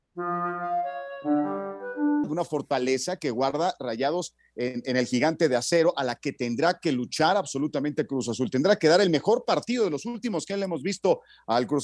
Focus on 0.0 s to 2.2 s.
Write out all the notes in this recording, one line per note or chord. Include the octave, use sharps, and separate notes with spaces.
F3
F5
C#5
D3
G3
B4
D4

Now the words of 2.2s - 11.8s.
de una fortaleza que guarda Rayados en, el gigante de acero a la que tendrá que luchar absolutamente Cruz Azul. Tendrá que dar el mejor partido de los últimos que le hemos visto al Cruz